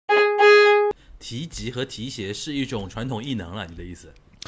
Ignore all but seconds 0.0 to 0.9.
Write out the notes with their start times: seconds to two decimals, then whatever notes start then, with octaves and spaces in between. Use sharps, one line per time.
0.09 G#4
0.39 G#4